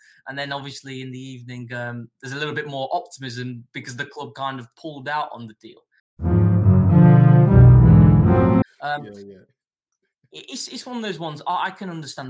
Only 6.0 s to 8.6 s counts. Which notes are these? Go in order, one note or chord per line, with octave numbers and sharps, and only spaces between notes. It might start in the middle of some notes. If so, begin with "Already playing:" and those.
E2 G#2 F3
F#2 C#3
B2 D3 F3
B1 F2 B2 D#3 G3
D#2 G#2 D3 E3
F#2 A2 F3 F#3 C4